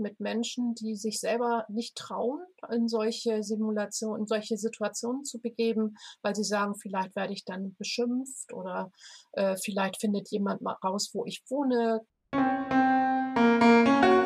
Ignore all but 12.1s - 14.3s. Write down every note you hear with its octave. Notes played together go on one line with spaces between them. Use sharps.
C#4
C4
C4
A#3
A#3
C#4
F#4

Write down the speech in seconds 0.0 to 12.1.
mit Menschen, die sich selber nicht trauen, in solche Simulationen, in solche Situationen zu begeben, weil sie sagen, vielleicht werde ich dann beschimpft oder äh, vielleicht findet jemand mal raus, wo ich wohne